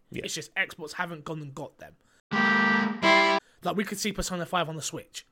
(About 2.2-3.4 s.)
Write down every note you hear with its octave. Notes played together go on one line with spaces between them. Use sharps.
G#3 A#3 G4
G3 E4 G4 C6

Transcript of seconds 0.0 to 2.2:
Yeah. It's just Xbox haven't gone and got them.